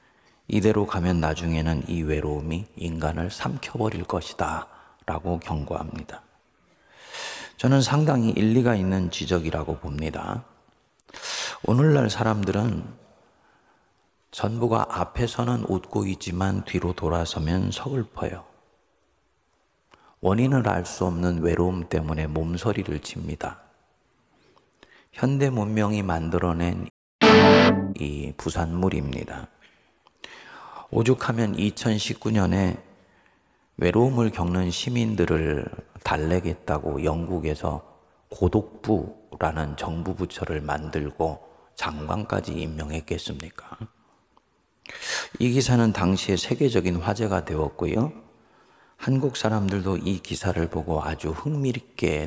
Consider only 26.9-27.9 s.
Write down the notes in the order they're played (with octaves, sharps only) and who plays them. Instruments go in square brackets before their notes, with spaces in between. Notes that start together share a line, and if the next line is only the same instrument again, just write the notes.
[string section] C#2 G2 [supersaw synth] A3 A4 [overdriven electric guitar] B3 D4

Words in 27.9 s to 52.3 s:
이 부산물입니다. 오죽하면 2019년에 외로움을 겪는 시민들을 달래겠다고 영국에서 고독부라는 정부 부처를 만들고 장관까지 임명했겠습니까? 이 기사는 당시에 세계적인 화제가 되었고요. 한국 사람들도 이 기사를 보고 아주 흥미있게